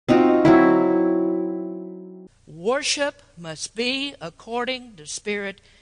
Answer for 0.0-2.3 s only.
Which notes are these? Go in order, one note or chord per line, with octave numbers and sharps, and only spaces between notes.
C4 D#4 F4 F#4
F#3 C4 E4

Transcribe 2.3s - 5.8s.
Worship must be according to spirit